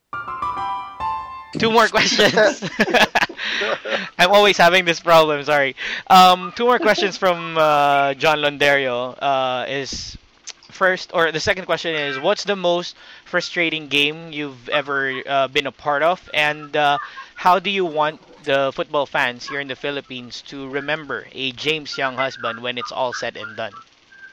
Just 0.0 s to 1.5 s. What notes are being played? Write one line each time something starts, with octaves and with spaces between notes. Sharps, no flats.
D6 F6
C6 E6
B5 D6
G5 B5
A5 C6